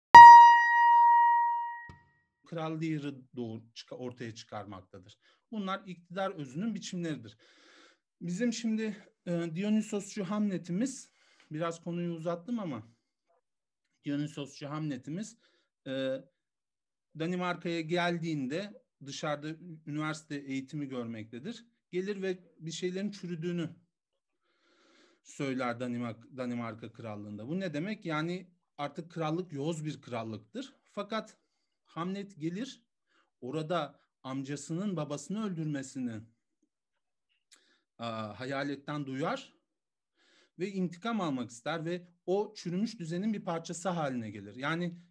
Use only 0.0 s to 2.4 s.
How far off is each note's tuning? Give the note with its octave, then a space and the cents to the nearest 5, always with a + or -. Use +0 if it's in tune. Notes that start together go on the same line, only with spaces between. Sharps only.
A#5 +20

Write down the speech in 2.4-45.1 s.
Kral Lear'ı doğur, ortaya çıkarmaktadır. Bunlar iktidar özünün biçimleridir. Bizim şimdi e, Dionysosçu Hamlet'imiz, biraz konuyu uzattım ama Dionysosçu Hamlet'imiz e, Danimarka'ya geldiğinde dışarıda üniversite eğitimi görmektedir. Gelir ve bir şeylerin çürüdüğünü söyler Danimarka, Danimarka Krallığı'nda. Bu ne demek? Yani artık krallık yoz bir krallıktır. Fakat Hamlet gelir orada amcasının babasını öldürmesini a, hayaletten duyar ve intikam almak ister ve o çürümüş düzenin bir parçası haline gelir. Yani